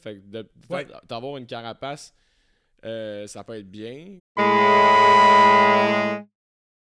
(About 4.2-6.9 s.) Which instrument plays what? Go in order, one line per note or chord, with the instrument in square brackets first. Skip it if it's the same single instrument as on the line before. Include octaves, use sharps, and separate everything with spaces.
[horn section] A2 G#3 [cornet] B5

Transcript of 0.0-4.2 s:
Fait que Ouais. d'avoir une carapace, euh, ça peut être bien.